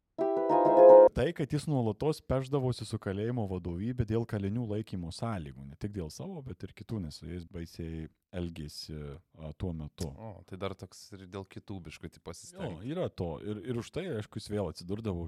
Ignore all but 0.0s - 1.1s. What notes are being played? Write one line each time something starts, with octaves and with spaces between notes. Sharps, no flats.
E4 G4
B4
D#4 F4 G#5 D#6
G#3 E4 G#4 C5
F4 G#4
D#4 F4 B4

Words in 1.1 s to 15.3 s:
tai, kad jis nuolatos peždavosi su kalėjimo vadovybė dėl kalinių laikymo sąlygų. Ne tik dėl savo, bet ir kitų, nes su jais baisiai elgėsi tuo metu. O, tai dar toks ir dėl kitų biškutį Jo, pasistengti. yra to. Ir, ir už tai, aišku, jis vėl atsidurdavo